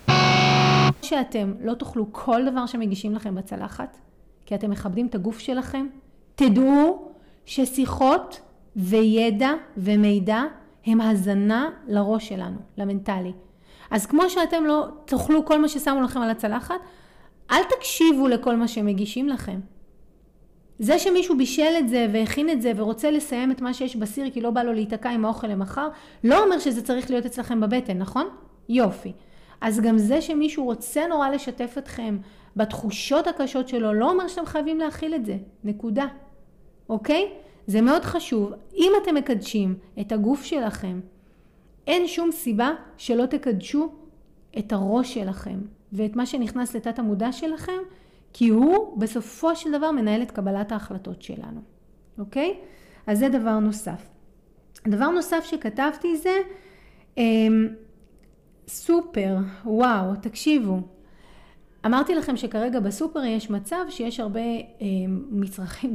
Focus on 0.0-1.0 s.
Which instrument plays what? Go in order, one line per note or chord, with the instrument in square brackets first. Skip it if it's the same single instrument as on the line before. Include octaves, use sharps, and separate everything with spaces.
[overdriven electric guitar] C#2 F#4